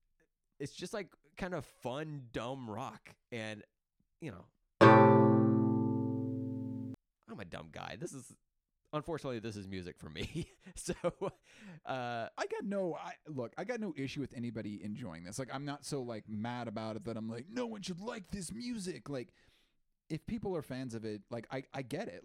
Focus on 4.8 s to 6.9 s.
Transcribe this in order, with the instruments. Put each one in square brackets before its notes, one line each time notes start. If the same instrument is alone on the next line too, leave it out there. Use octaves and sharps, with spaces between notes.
[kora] A2 C3 A3 G4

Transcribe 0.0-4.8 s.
it's just like kind of fun, dumb rock, and you know,